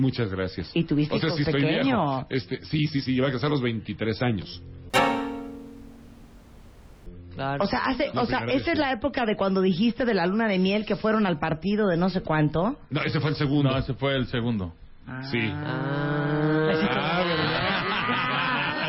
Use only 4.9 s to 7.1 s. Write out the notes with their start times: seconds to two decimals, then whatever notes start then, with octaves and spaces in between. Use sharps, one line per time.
4.94 A#3 C#4 A4 C#5 G5 A#5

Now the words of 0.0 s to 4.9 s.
Muchas gracias. Y tuviste o sea, hijos estoy pequeño. viejo. Este, sí, sí, sí, lleva a casar a los 23 años.